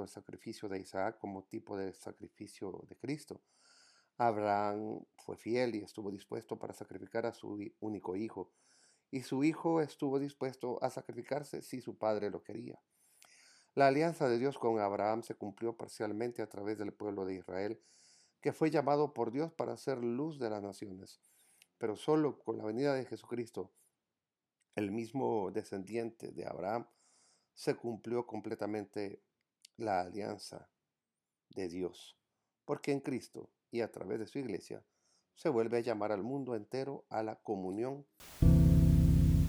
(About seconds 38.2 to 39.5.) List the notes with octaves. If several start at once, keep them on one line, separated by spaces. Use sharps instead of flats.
F#1 D2 C3 E3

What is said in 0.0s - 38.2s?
el sacrificio de Isaac como tipo de sacrificio de Cristo. Abraham fue fiel y estuvo dispuesto para sacrificar a su único hijo, y su hijo estuvo dispuesto a sacrificarse si su padre lo quería. La alianza de Dios con Abraham se cumplió parcialmente a través del pueblo de Israel, que fue llamado por Dios para ser luz de las naciones. Pero solo con la venida de Jesucristo, el mismo descendiente de Abraham, se cumplió completamente la alianza de Dios. Porque en Cristo y a través de su iglesia se vuelve a llamar al mundo entero a la comunión